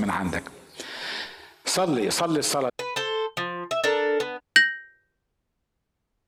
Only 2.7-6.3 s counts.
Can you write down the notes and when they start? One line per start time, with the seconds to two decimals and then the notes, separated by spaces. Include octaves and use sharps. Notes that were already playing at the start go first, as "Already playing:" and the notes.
2.79 B4
2.96 A4 C5
3.37 F3
3.71 E5
3.84 D4 A4 A#4
4.20 B3
4.56 G6 A#6 F#7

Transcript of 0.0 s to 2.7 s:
من عندك. صلي صلي الصلاة